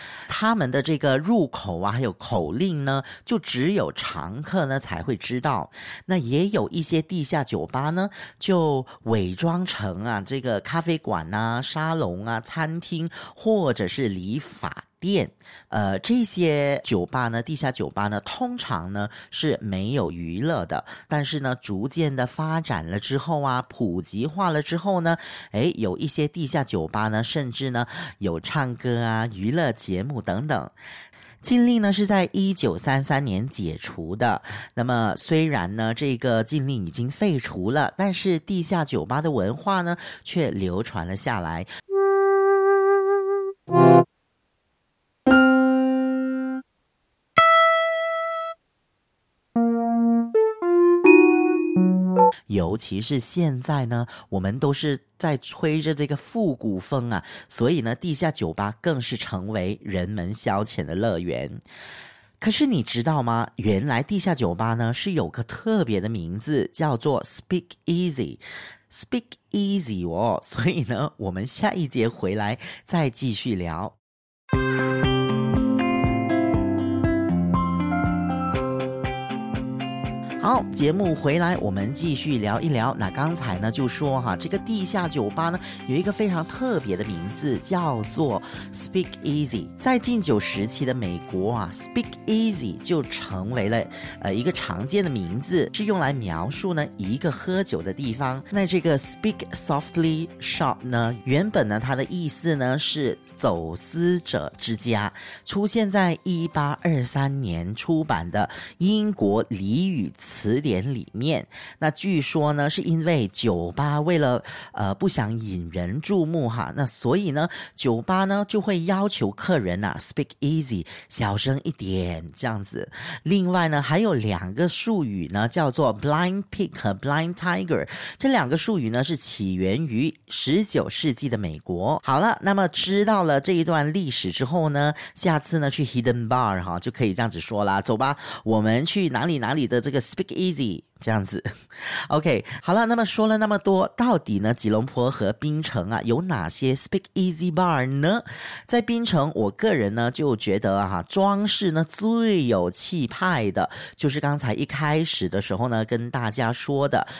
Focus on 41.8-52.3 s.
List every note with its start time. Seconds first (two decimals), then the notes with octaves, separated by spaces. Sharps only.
41.90 G4
43.70 C3 E3 F4 F#4
45.26 C4 F6
47.38 E5
49.56 A#3
50.34 A4
50.62 F4
51.04 D#4 F4 F#4 D#7
51.76 F#3
52.16 B4 A5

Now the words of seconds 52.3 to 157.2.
尤其是现在呢，我们都是在吹着这个复古风啊，所以呢地下酒吧更是成为人们消遣的乐园。可是你知道吗？原来地下酒吧呢是有个特别的名字，叫做 Speak Easy。Speak easy 哦，所以呢，我们下一节回来再继续聊。好，节目回来，我们继续聊一聊。那刚才呢，就说哈，这个地下酒吧呢，有一个非常特别的名字，叫做 Speak Easy。在禁酒时期的美国啊，Speak Easy 就成为了 呃一个常见的名字，是用来描述呢一个喝酒的地方。那这个 Speak Softly Shop 呢，原本呢它的意思呢是。走私者之家出现在一八二三年出版的英国俚语词词典里面。那据说呢，是因为酒吧为了 呃不想引人注目哈，那所以呢，酒吧呢就会要求客人呐 speak easy，小声一点这样子。另外呢，还有两个术语呢，叫做 blind pig 和 blind tiger。这两个术语呢是起源于十九世纪的美国。好了，那么知道了。这一段历史之后呢，下次呢去 Hidden Bar 哈就可以这样子说啦，走吧，我们去哪里哪里的这个 Speak Easy。这样子，OK，好了，那么说了那么多，到底呢，吉隆坡和槟城啊有哪些 Speak Easy Bar 呢？在槟城，我个人呢就觉得哈，装饰呢最有气派的，就是刚才一开始的时候呢跟大家说的